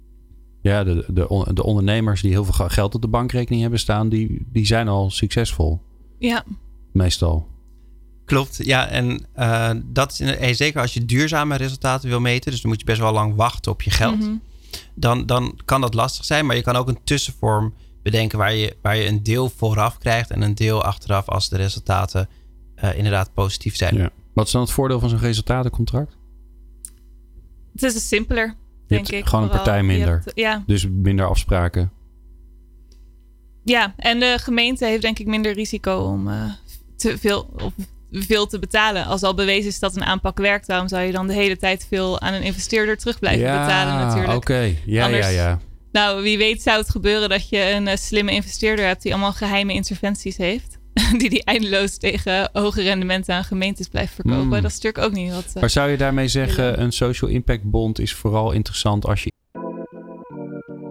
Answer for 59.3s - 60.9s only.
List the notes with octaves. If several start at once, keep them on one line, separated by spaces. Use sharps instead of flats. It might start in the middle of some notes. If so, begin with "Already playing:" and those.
F3 A3 C4 E4 B4
F3 A3 C4 E4
D3 F#3 A#3 D4 A#4
D3 F#3 A#3 D4